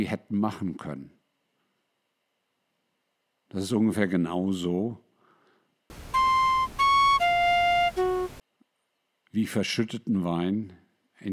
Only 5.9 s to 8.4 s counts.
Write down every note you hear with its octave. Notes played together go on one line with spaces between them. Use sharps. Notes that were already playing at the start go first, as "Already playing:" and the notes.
C6
C#6
F5
F#4